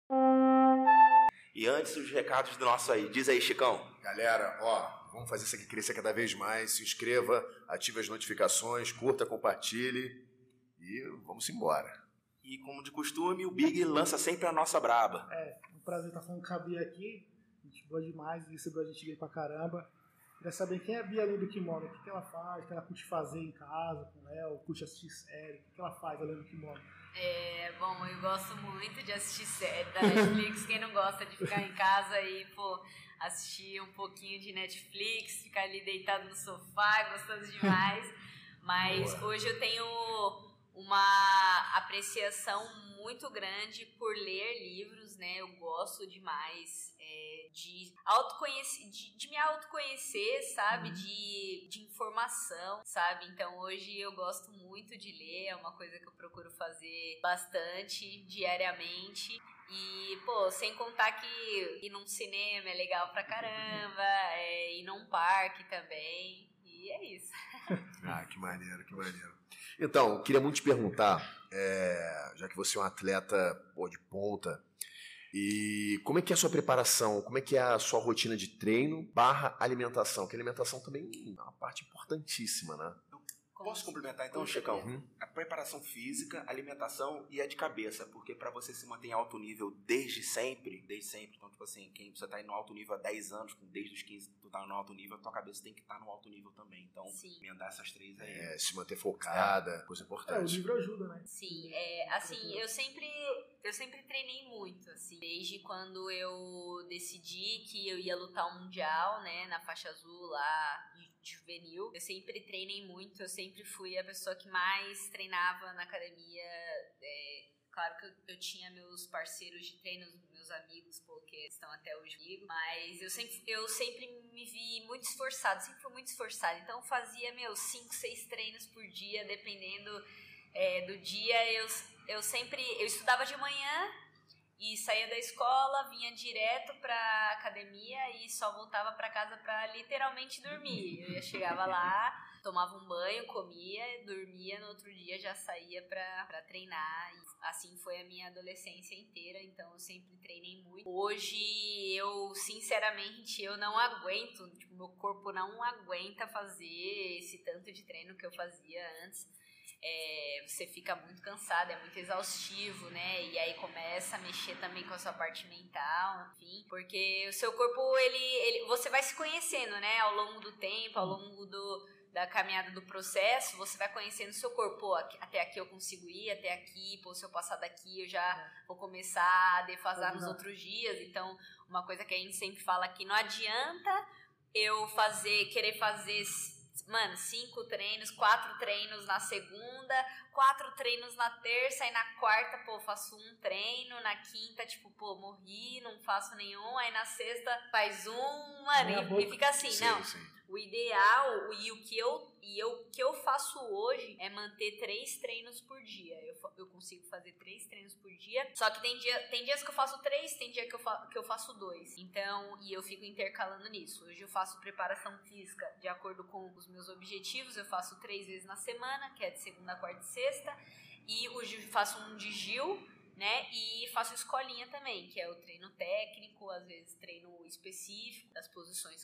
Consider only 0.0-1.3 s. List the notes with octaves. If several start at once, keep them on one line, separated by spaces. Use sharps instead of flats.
C4
A5